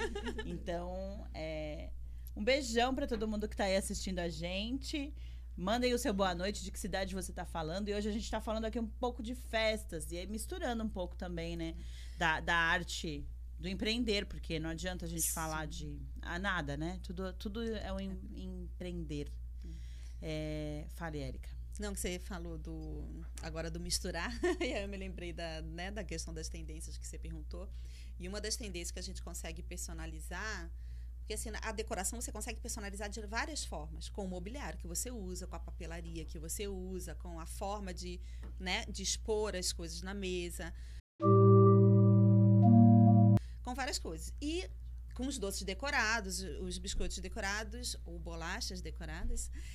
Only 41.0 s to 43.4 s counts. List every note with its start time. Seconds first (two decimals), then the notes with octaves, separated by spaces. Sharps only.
41.22 A2 G3 G4
42.64 A#3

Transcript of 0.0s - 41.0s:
Então, é, um beijão pra todo mundo que tá aí assistindo a gente. Mandem o seu boa noite, de que cidade você tá falando. E hoje a gente tá falando aqui um pouco de festas. E aí misturando um pouco também, né? Da, da arte do empreender, porque não adianta a gente falar de ah, nada, né? Tudo, tudo é um em- empreender. É, fale, Érica. Não, que você falou do agora do misturar, e aí eu me lembrei da, né, da questão das tendências que você perguntou. E uma das tendências que a gente consegue personalizar, porque assim, a decoração você consegue personalizar de várias formas, com o mobiliário que você usa, com a papelaria que você usa, com a forma de, né, de expor as coisas na mesa,